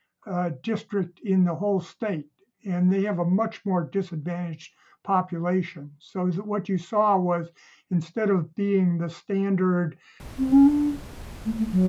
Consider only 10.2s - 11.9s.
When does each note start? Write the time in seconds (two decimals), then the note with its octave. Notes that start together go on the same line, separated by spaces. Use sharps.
10.39 C4
10.52 C#4
10.66 D4
11.45 A3
11.58 A3
11.72 F#3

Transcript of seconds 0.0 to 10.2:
uh, district in the whole state, and they have a much more disadvantaged population. So what you saw was instead of being the standard